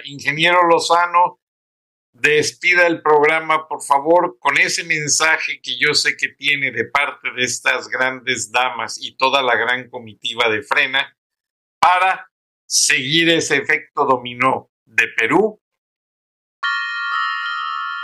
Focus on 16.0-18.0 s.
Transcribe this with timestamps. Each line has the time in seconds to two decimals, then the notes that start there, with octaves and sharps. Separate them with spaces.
16.63 C#6 D6 F6 A6 A#6 G7
17.12 D#6 E6 A#6
17.43 F6 G7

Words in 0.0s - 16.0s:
Ingeniero Lozano, despida el programa, por favor, con ese mensaje que yo sé que tiene de parte de estas grandes damas y toda la gran comitiva de Frena para seguir ese efecto dominó de Perú